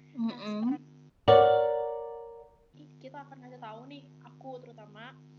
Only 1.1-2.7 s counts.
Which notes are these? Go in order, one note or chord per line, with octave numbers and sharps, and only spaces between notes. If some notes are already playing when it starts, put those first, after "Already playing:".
A#4 C#5 D5 F#5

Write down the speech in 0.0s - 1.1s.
nah Mm-mm. sekarang